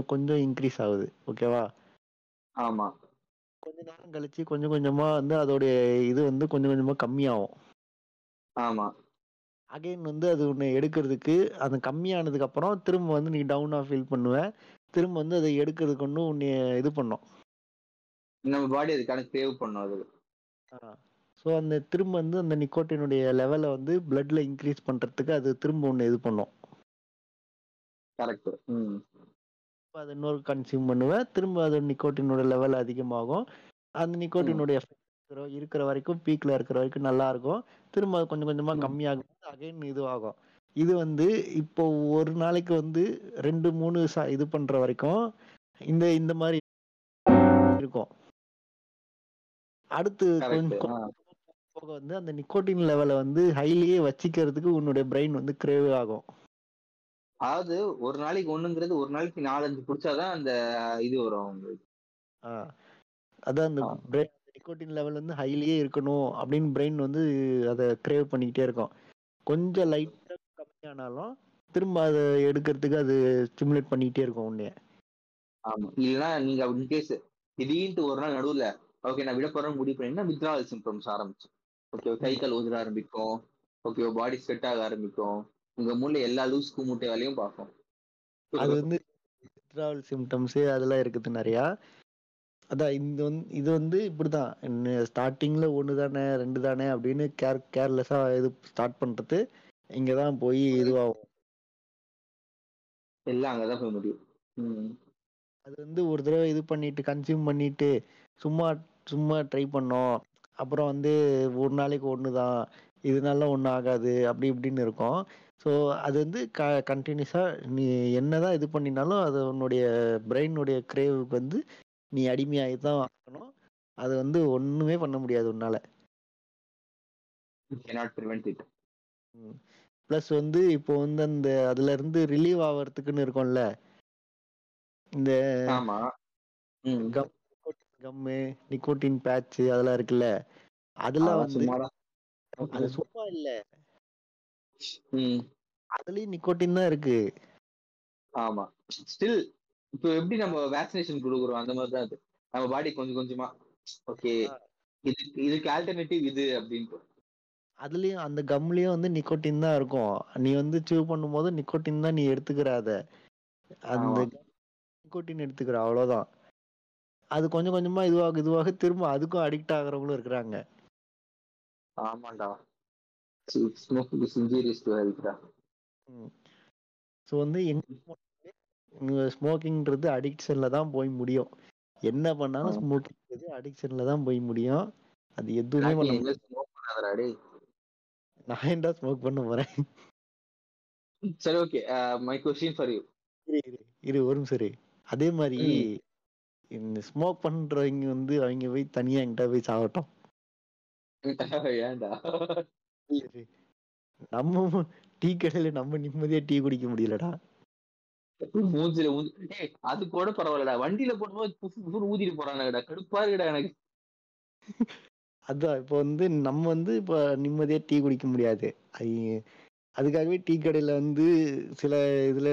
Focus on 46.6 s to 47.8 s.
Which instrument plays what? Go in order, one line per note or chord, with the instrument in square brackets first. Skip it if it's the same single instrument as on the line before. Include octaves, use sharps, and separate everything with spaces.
[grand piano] G2 F#3 C4 F#4